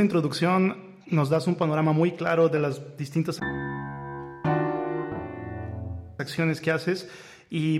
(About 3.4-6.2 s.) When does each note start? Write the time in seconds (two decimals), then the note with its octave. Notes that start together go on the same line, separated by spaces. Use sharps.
3.41 C#2 A6
4.44 D#3 D4 F4 F#4
5.11 F2 A2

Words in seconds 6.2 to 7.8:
acciones que haces y